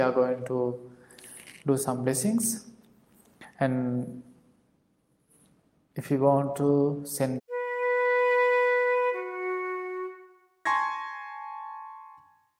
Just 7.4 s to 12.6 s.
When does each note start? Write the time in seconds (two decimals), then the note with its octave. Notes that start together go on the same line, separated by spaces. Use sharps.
7.49 B4
9.13 F#4
10.65 G#5 A5 C6 C#6 G#6 A#6